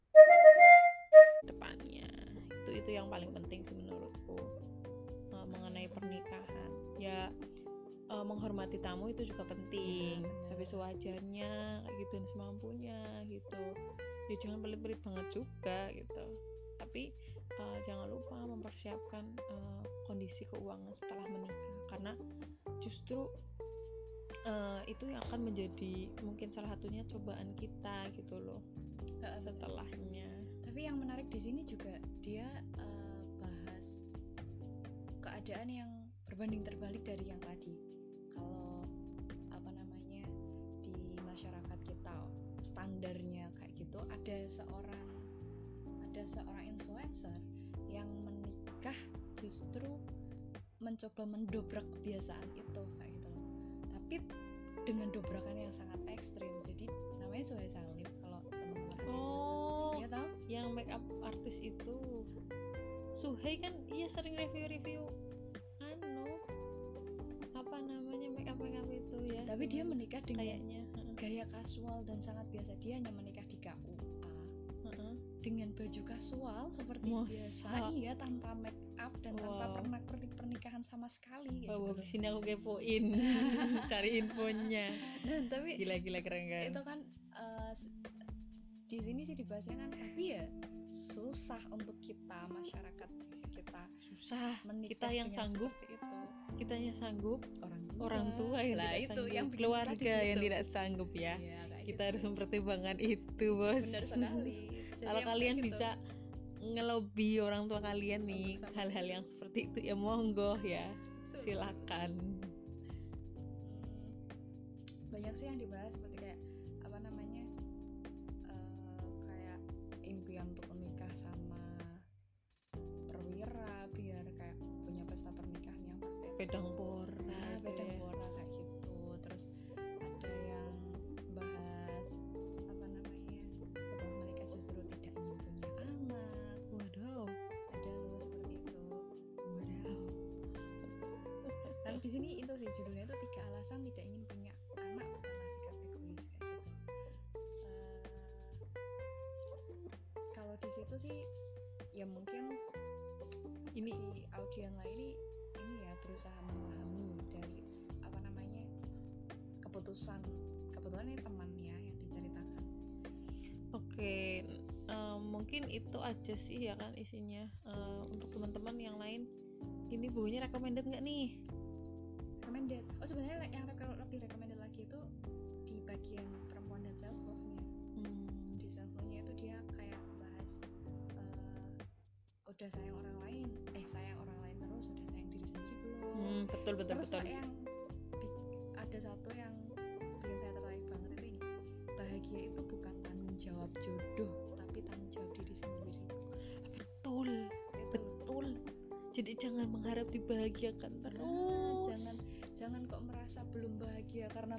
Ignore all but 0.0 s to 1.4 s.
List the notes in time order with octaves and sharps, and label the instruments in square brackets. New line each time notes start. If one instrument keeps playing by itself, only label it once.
[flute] D#5
F5
D#5
F5
D#5